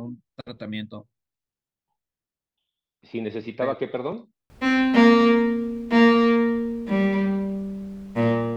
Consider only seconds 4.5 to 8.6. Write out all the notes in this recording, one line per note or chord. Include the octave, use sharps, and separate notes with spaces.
C4
A#3
A#3
G3
A#2